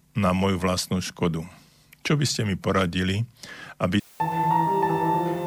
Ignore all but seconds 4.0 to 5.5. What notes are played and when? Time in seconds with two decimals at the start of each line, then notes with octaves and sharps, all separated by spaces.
4.20 E3 A5
4.43 E3
4.51 A#5
4.67 G3
4.82 A5
4.89 E3
5.13 F3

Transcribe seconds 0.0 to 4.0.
na moju vlastnú škodu. Čo by ste mi poradili, aby